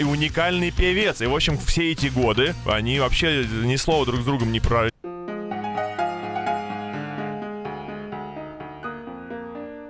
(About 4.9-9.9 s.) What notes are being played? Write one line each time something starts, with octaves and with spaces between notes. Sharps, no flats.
F3
G#3
G#2 F#5
G#5
G#2 D#5 F#5
F3 F5 G#5
G#2
F#5
G#3 F5 G#5
G#2
D3
G#3
G#3
D2
G#3
D2
D#4
D2
A#3 D#6 F#6
F2
A#3
D4